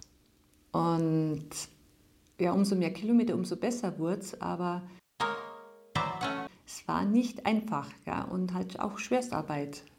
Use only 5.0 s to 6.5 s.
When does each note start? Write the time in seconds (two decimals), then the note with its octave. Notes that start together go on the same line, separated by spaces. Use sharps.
5.20 G#3 A#3 A#4 C#5
5.95 E3 F#3 C5 D5 E5 A#5
6.21 A3 C#4 F#5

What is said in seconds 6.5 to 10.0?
es war nicht einfach ja, und halt auch Schwerstarbeit.